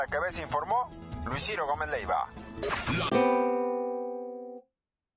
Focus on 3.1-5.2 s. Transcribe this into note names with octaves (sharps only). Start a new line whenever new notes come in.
B3 C4 G4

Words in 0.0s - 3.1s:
la Cabeza informó Luis Ciro Gómez Leiva. La